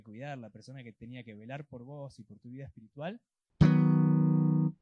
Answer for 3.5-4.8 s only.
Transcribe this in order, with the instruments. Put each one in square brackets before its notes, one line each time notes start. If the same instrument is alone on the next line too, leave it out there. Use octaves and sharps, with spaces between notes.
[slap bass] D#3 F#3 G#3 B3